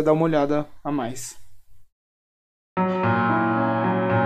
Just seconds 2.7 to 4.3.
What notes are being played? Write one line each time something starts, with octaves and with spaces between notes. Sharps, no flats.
F#3
A#2
E4
C#4
F#3
A#2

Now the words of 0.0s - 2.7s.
dar uma olhada a mais.